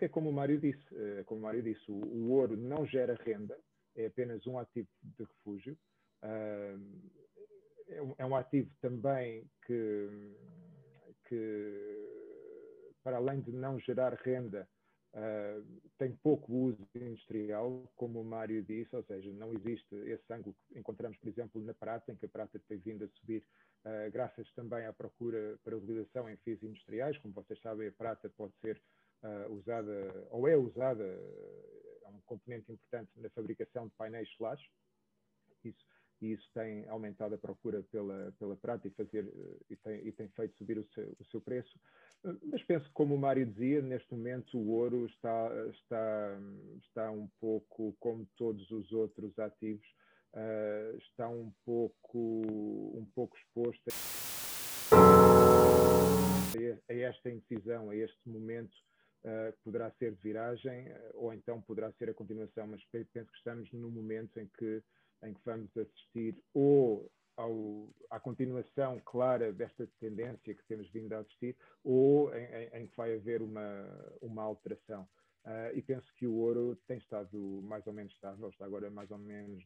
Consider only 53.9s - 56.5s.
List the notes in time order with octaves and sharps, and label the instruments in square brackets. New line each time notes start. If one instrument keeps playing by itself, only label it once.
[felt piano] E1 F#2 [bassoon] B2 [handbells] A4 C6 E6